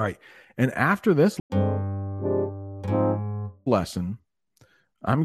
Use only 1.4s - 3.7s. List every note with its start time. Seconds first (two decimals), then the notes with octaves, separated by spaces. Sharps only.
1.52 G2 D3 G#3 C4
2.20 C3 F3 G#3 D4 G4
2.83 G2
2.88 G#2 F3 C4 D#4 G#4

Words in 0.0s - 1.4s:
right. And after this